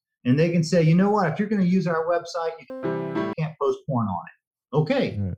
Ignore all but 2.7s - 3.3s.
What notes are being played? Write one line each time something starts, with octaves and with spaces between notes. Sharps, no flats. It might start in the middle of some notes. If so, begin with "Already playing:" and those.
Already playing: C4
C3 E3 G3
A2 G3 E4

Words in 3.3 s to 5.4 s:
can't post porn on it. Okay, right.